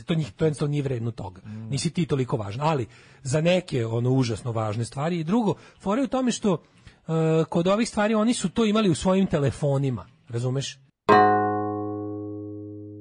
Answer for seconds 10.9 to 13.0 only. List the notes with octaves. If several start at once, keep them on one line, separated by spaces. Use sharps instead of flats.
G#2 F#4